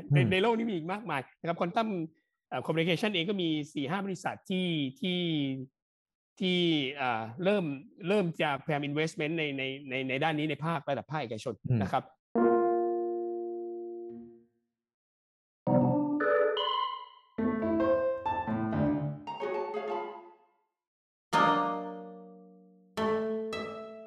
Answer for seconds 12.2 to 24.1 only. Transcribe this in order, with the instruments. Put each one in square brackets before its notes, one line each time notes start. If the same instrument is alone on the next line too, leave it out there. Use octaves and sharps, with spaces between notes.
[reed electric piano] A#3 F4
[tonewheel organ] C3 F3 G3 B3 D#4
D4
G#4 A4 B4 D5
B5 C6
[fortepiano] A3
E4
C5
A5
A2
D2
[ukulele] A#5
F#4 G#4 C#5
A5
G#4 C#5 F5
F4 A5 B5
[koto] F#3 A#3 D4 D#5
A3
E5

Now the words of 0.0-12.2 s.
ในอืมในโลกนี้มีอีกมากมายนะครับ quantum เอ่อ communication เองก็มีสี่ห้าบริษัทที่ ที่ที่เอ่อเริ่ม เริ่มจะพยายาม investment ในในในในด้านนี้ในภาคระดับภาคเอกชนอืมนะครับ